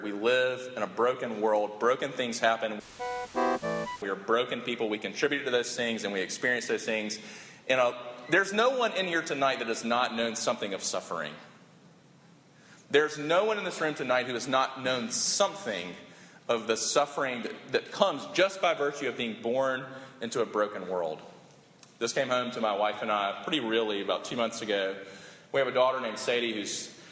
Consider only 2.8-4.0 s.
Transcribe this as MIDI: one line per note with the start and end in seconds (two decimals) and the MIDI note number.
3.00 3.24 71
3.00 3.24 78
3.36 3.55 59
3.36 3.55 64
3.36 3.55 66
3.36 3.55 67
3.36 3.55 72
3.63 3.84 52
3.63 3.84 57
3.63 3.84 74
3.86 3.95 83